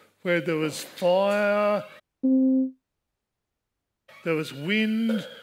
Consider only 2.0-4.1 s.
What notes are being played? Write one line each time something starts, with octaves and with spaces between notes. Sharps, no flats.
C4